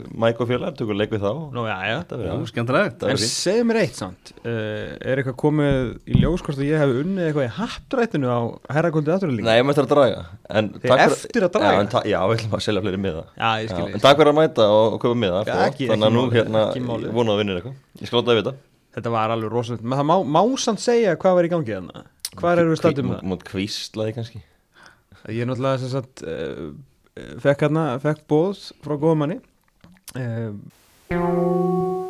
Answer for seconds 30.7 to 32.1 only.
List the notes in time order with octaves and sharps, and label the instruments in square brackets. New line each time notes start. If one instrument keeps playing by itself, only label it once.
[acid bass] F3 [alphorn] F#4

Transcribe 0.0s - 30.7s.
Mike og félag, tökum leik við þá. Nú, já, já. Það Já, verður Það En segðu mér eitt samt. Uh, Er eitthvað komið í ljós hvort að ég hef unnið eitthvað í hattrættinu á herrakvöldi afturlík? Nei, ég mætti að draga. En Þið takk fyrir- eftir að draga? Já, við ætlum að selja fleiri miða. Já, ég skil Já, ég. En takk fyrir að mæta og, köpa miða Þannig að nú hérna. Ég vona að vinna eitthvað. Ég láta að vita Þetta var alveg rosalegt. Men það má, má samt segja hvað var í gangi þarna. Hvað eru við stættum Mú- það? Mútt kvíslaði kannski. Ég er náttúrulega sem sagt uh, fekk hérna, fekk bóð frá góðmanni uh,